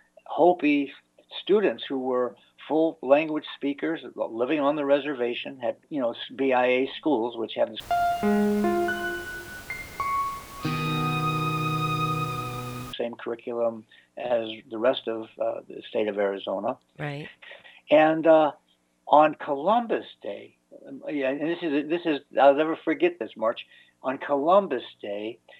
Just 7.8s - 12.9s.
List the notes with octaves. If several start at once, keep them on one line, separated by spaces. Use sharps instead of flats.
F5
G#3
F4
F#6
C7
C#6
B2 D#3 D#6